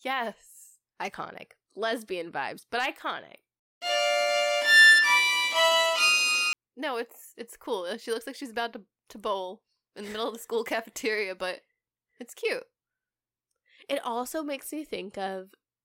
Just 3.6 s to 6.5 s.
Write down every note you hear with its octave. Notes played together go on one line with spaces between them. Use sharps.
D5 F5
F6 A6
B5 D6
E5 B5
D#6 F6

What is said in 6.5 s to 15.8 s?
No, it's it's cool. Uh, she looks like she's about to to bowl in the middle of the school cafeteria, but it's cute. It also makes me think of.